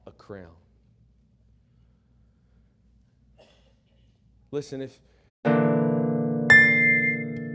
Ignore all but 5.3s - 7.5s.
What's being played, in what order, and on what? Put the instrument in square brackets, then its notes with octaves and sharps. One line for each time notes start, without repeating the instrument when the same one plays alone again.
[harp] A#2 D3 E3
[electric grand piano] A6 [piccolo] C7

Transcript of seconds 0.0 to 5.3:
a crown. Listen, if,